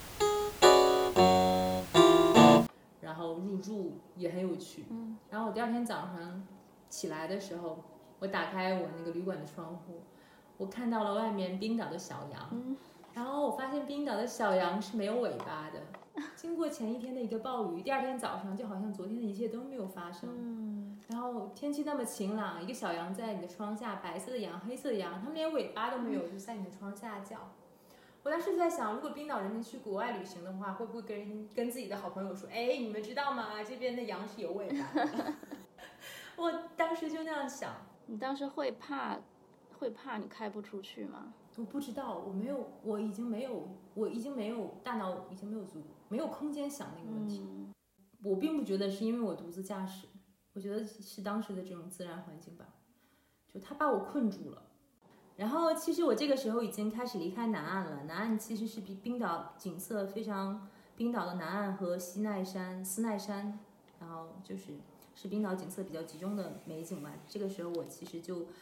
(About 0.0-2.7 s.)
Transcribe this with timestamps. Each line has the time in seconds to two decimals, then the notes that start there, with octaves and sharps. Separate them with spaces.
0.21 G#4
0.62 C#4 F#4 G#4 B4 D5 D#5
1.16 F#2 F#3
1.95 E3 F4 G4
2.35 F2 A#2 D3 E3 B3 D4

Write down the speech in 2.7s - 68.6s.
然后入住也很有趣。嗯。然后我第二天早上起来的时候。我打开我那个旅馆的窗户，我看到了外面冰岛的小羊，然后我发现冰岛的小羊是没有尾巴的。经过前一天的一个暴雨，第二天早上就好像昨天的一切都没有发生。然后天气那么晴朗，一个小羊在你的窗下，白色的羊、黑色的羊，它们连尾巴都没有，就在你的窗下叫。我当时在想，如果冰岛人民去国外旅行的话，会不会跟跟自己的好朋友说：“哎，你们知道吗？这边的羊是有尾巴的。”我当时就那样想。你当时会怕，会怕你开不出去吗？我不知道，我没有，我已经没有，我已经没有大脑，已经没有足，没有空间想那个问题。我并不觉得是因为我独自驾驶，我觉得是当时的这种自然环境吧，就它把我困住了。然后其实我这个时候已经开始离开南岸了，南岸其实是比冰岛景色非常，冰岛的南岸和西奈山、斯奈山，然后就是。是冰岛景色比较集中的美景吧。这个时候我其实就